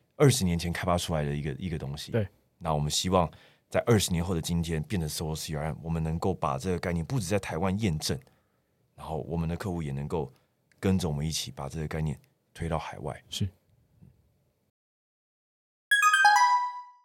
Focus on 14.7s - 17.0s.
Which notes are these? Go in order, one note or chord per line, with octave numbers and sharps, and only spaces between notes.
G#6
D#6
G6
G#5
B5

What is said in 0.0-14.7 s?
二十年前开发出来的一个一个东西。对，那我们希望 在二十年后的今天变成 Social CRM，我们能够把这个概念不止在台湾验证，然后我们的客户也能够跟着我们一起把这个概念推到海外。